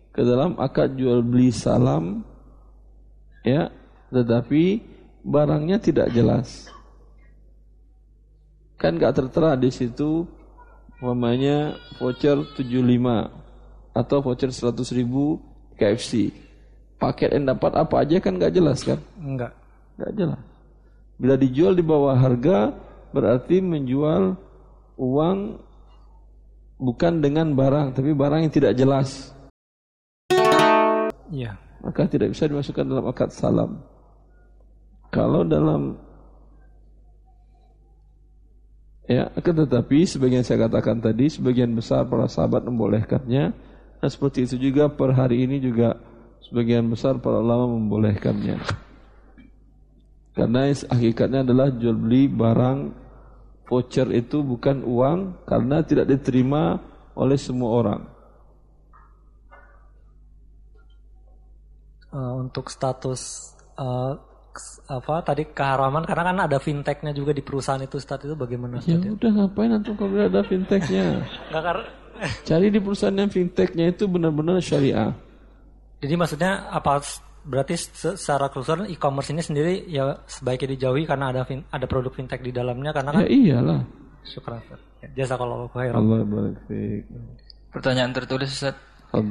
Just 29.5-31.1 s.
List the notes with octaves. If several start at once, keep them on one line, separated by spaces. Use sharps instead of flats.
F#4
A3
A4
D#4
A3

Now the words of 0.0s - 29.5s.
ke dalam akad jual beli salam ya, tetapi barangnya tidak jelas. Kan gak tertera di situ namanya voucher 75 atau voucher 100 ribu KFC. Paket yang dapat apa aja kan gak jelas kan? Enggak. Gak jelas. Bila dijual di bawah harga, berarti menjual uang bukan dengan barang tapi barang yang tidak jelas.